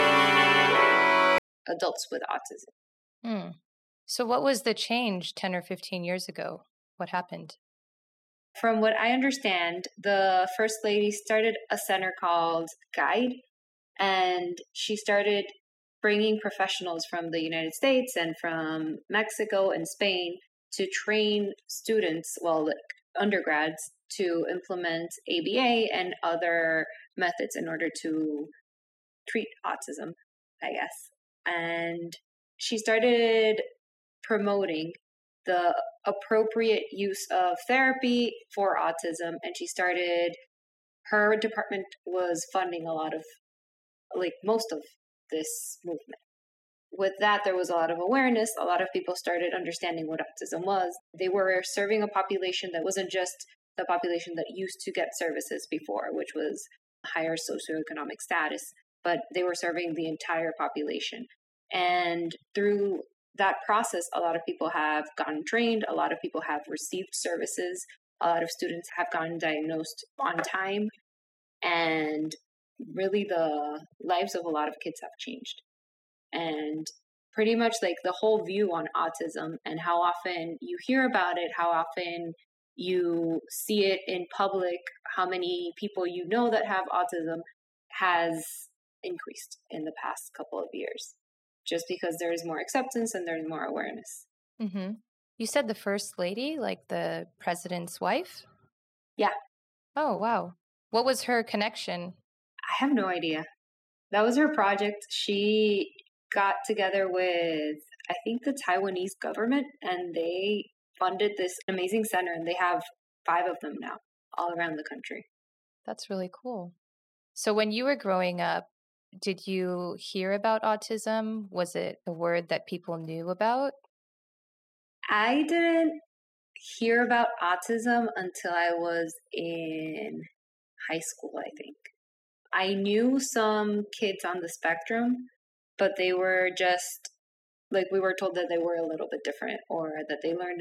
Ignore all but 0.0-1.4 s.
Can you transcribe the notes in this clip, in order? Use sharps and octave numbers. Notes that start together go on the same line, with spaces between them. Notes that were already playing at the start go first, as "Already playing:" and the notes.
Already playing: C#3 G3 D4 F#4 A4
F#3 C#4 E4 B4